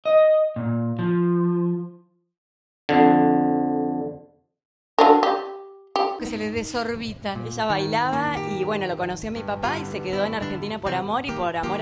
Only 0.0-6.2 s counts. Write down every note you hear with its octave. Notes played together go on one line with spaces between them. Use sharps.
D#5
A#2
F3
F2 D3
F#3 D4 A#4
G4
G4